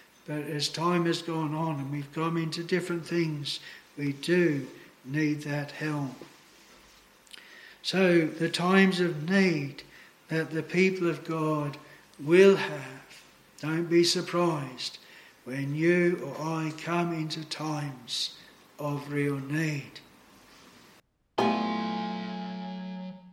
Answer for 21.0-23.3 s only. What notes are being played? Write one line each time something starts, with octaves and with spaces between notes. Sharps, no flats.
E3 F#3 G3 A3 B3 F4 G#5 C6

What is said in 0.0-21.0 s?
But as time has gone on and we've gone into different things, we do need that help. So the times of need that the people of God will have, don't be surprised when you or I come into times of real need.